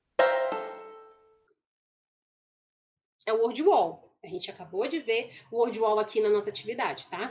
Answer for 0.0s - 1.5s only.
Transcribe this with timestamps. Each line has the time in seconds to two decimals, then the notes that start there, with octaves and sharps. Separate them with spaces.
0.19 C5 E5 F5 G5 A#5
0.52 A4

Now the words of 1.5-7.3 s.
é o WordWall. A gente acabou de ver o WordWall aqui na nossa atividade, tá?